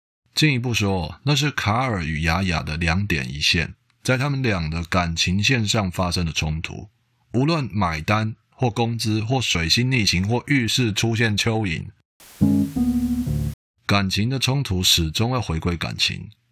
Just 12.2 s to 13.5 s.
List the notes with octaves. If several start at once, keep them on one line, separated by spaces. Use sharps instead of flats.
G2 D#3 G#3 C#4
D1 A#3 B3
A1 D2